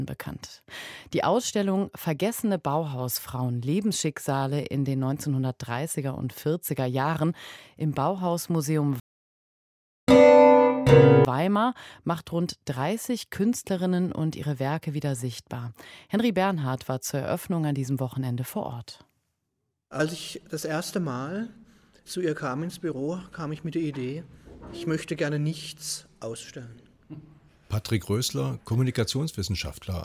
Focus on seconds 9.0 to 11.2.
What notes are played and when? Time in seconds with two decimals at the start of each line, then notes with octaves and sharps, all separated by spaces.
10.08 B3 C4 D4
10.87 A#2 C#3 B3 A#4